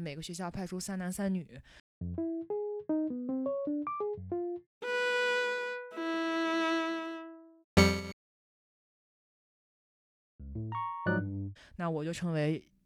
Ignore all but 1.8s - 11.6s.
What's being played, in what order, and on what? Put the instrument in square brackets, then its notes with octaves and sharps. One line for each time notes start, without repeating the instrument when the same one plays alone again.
[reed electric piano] F2
E4
G#4
D#4
B3
C4
C#5
D4
D6
G#4
F#2
F4
[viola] B4
E4
[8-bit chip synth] F2 G3 C#7
[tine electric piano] C#2
A2
A#5 C#6
G#2 F3 F#3 D#4 D5 F#6
G2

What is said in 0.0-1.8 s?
每个学校派出三男三女，